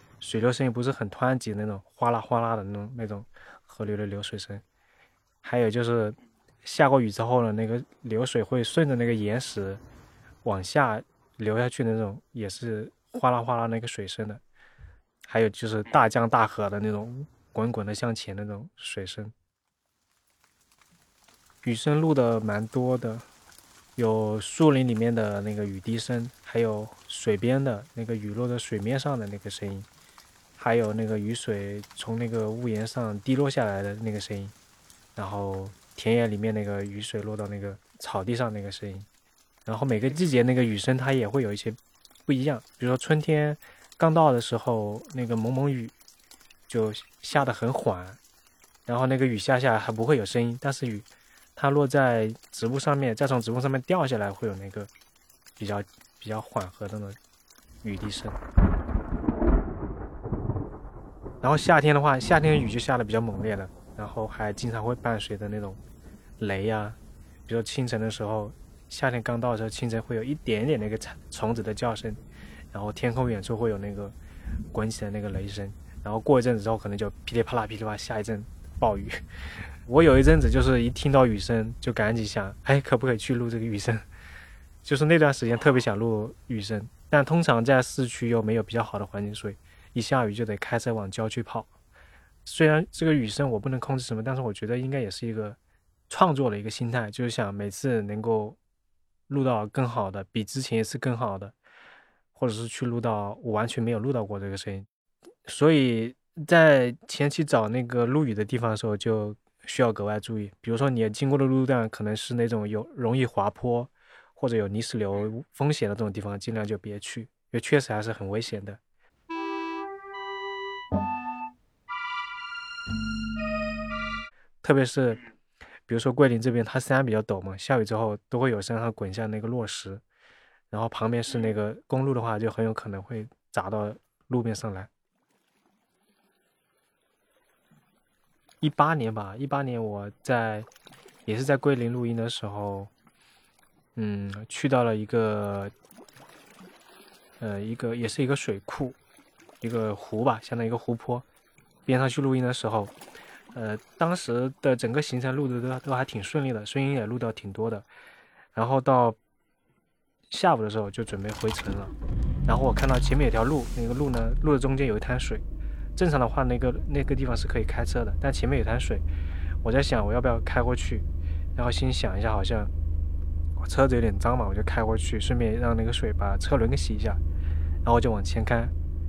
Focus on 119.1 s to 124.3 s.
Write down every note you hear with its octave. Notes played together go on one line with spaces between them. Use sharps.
E4 G4
B5
F#2 G3 G#3 B3 A5
B5 D6 F6
F6
G1 A3
D#5 D#7
D6 F6 B6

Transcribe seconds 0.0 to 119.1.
水流声音不是很湍急的那种哗啦哗啦的那种那种河流的流水声，还有就是下过雨之后呢，那个流水会顺着那个岩石往下流下去的那种，也是哗啦哗啦那个水声的。还有就是大江大河的那种滚滚的向前的那种水声，雨声录的蛮多的，有树林里面的那个雨滴声，还有水边的那个雨落在水面上的那个声音，还有那个雨水从那个屋檐上滴落下来的那个声音，然后田野里面那个雨水落到那个草地上那个声音，然后每个季节那个雨声它也会有一些不一样，比如说春天。刚到的时候，那个蒙蒙雨就下得很缓，然后那个雨下下来还不会有声音，但是雨它落在植物上面，再从植物上面掉下来，会有那个比较比较缓和的那种雨滴声。然后夏天的话，夏天的雨就下的比较猛烈了，然后还经常会伴随着那种雷呀，比如清晨的时候，夏天刚到的时候，清晨会有一点点那个虫子的叫声。然后天空远处会有那个滚起的那个雷声，然后过一阵子之后，可能就噼里啪啦噼里啪啦下一阵暴雨。我有一阵子就是一听到雨声就赶紧想，哎，可不可以去录这个雨声？就是那段时间特别想录雨声，但通常在市区又没有比较好的环境，所以一下雨就得开车往郊区跑。虽然这个雨声我不能控制什么，但是我觉得应该也是一个创作的一个心态，就是想每次能够录到更好的，比之前一次更好的。或者是去录到我完全没有录到过这个声音，所以在前期找那个录雨的地方的时候，就需要格外注意。比如说你经过的路段可能是那种有容易滑坡或者有泥石流风险的这种地方，尽量就别去，因为确实还是很危险的。